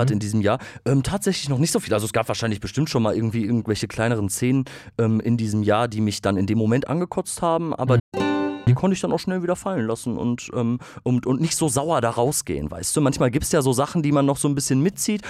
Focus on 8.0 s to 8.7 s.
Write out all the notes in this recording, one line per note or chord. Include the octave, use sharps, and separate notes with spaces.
D4 G4 C5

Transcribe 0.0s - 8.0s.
hat in diesem Jahr. Ähm, tatsächlich noch nicht so viel. Also es gab wahrscheinlich bestimmt schon mal irgendwie irgendwelche kleineren Szenen ähm, in diesem Jahr, die mich dann in dem Moment angekotzt haben, aber Mhm.